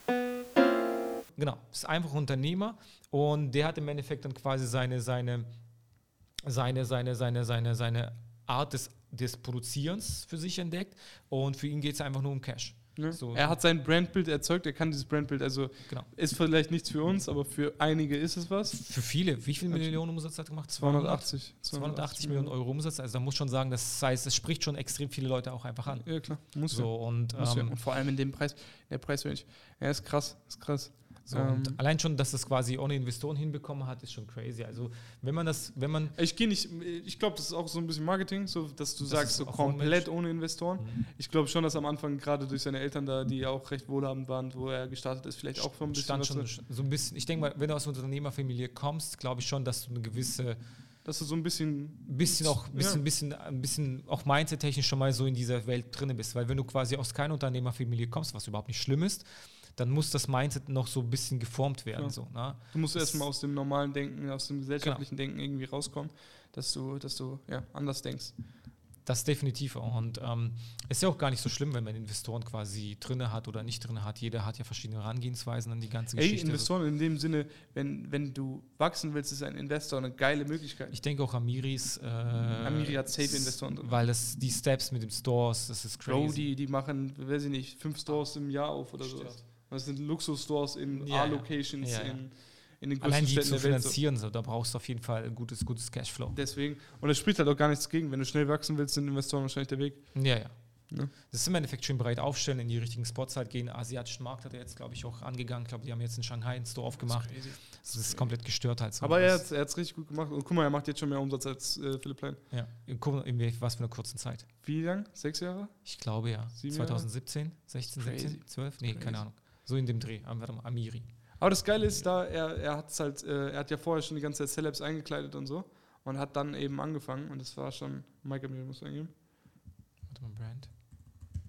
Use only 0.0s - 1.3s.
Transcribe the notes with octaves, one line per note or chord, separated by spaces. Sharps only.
B3
A#3 C4 C#4 E4 F4